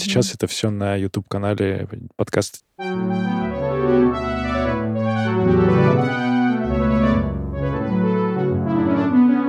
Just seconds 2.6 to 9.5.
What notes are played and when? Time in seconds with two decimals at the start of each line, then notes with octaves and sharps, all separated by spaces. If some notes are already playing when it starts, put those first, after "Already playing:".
2.78 F#3 G5
2.93 A2
3.09 A2 G5
3.24 B3
3.40 D2 E5
3.50 C#5
3.55 C#3
3.60 A4
3.70 D2 G4
3.81 F#4
3.86 D2
3.91 G4
4.01 B2 A4
4.11 E5
4.17 B2 F#5
4.33 B2 E5
4.43 D5
4.48 B2
4.53 C#5
4.63 A2 B4
4.79 A2
4.94 A2 C#5
5.05 G5
5.10 A2
5.15 F#5
5.24 F#3 A4
5.35 F#4
5.40 E2
5.46 G4
5.55 E2 A4
5.66 B4
5.71 C#3
5.77 D5
5.86 B2 E5
5.97 F#5
6.03 B3 G5
6.18 B2 G5
6.33 B2
6.48 A3 G5
6.59 E5
6.64 C#2
6.69 C#5
6.79 C#2 B4
6.90 C#5
6.95 C#2
7.00 D5
7.11 F#2
7.26 F#2
7.41 F#2
7.52 C#5
7.56 C#3
7.61 B4
7.72 A2 A4
7.82 B4
7.87 F#3
8.03 F#3 A4
8.18 A2
8.34 C#3 F#4
8.50 F#2
8.65 C#3 E4
8.75 D4
8.80 F#2
8.85 C#4
8.95 D3 D4
9.10 B3
9.27 C#4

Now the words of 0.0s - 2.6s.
угу. сейчас это все на YouTube-канале подкаста